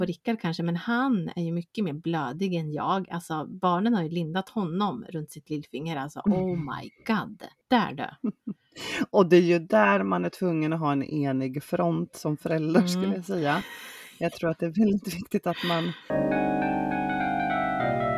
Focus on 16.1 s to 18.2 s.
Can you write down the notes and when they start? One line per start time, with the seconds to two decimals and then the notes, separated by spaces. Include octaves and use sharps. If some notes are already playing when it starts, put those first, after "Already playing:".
Already playing: D2 D3 G3 C4 D#4 C#5 D#5
16.31 F#5 G#5
16.62 G5 A5
16.91 F#5 G#5
17.09 F#5
17.20 F5 G5
17.40 G5
17.50 E5 F#5
17.80 C2 A#2 G3 D#5 F5
18.00 E5